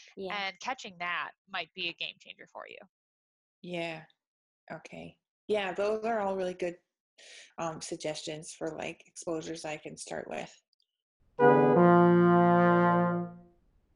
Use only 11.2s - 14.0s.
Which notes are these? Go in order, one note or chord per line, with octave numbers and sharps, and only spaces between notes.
A1 D3 B3 G#4 B4
A#2 F3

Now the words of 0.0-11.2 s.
Yeah. And catching that might be a game changer for you. Yeah. Okay. Yeah, those are all really good um, suggestions for like exposures I can start with.